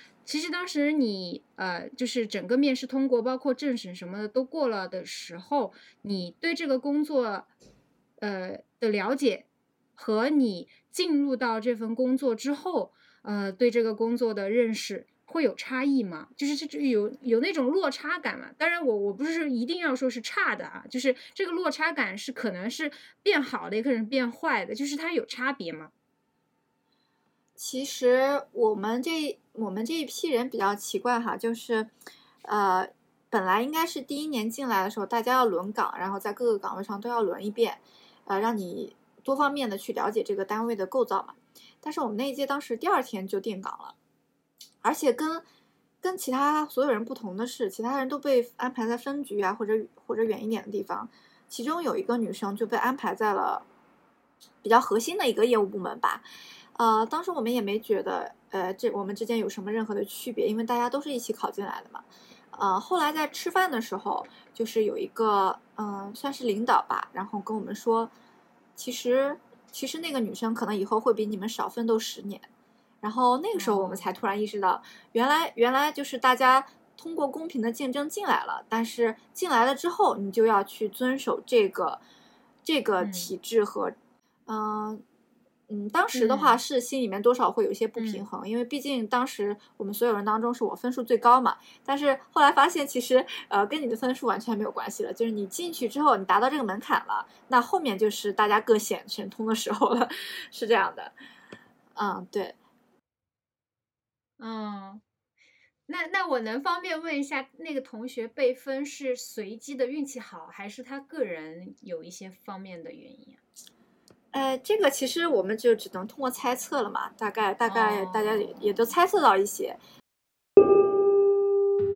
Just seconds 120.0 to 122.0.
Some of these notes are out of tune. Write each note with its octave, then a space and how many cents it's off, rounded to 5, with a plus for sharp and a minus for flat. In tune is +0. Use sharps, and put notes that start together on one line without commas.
G4 +30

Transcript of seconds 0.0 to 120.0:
其实当时你，呃，就是整个面试通过，包括政审什么的都过了的时候，你对这个工作，呃的了解和你进入到这份工作之后，呃，对这个工作的认识。会有差异吗？就是这这有有那种落差感嘛？当然，我我不是一定要说是差的啊，就是这个落差感是可能是变好的，也可能变坏的，就是它有差别吗？其实我们这我们这一批人比较奇怪哈，就是呃，本来应该是第一年进来的时候，大家要轮岗，然后在各个岗位上都要轮一遍，呃，让你多方面的去了解这个单位的构造嘛。但是我们那一届当时第二天就定岗了。而且跟跟其他所有人不同的是，其他人都被安排在分局啊，或者或者远一点的地方。其中有一个女生就被安排在了比较核心的一个业务部门吧。呃，当时我们也没觉得，呃，这我们之间有什么任何的区别，因为大家都是一起考进来的嘛。呃，后来在吃饭的时候，就是有一个嗯，算是领导吧，然后跟我们说，其实其实那个女生可能以后会比你们少奋斗十年。然后那个时候我们才突然意识到，原来原来就是大家通过公平的竞争进来了，但是进来了之后，你就要去遵守这个这个体制和，嗯，嗯，当时的话是心里面多少会有一些不平衡，因为毕竟当时我们所有人当中是我分数最高嘛。但是后来发现，其实呃跟你的分数完全没有关系了，就是你进去之后，你达到这个门槛了，那后面就是大家各显神通的时候了，是这样的。嗯，对。嗯，那那我能方便问一下，那个同学被分是随机的运气好，还是他个人有一些方面的原因啊？呃，这个其实我们就只能通过猜测了嘛，大概大概大家也也都猜测到一些。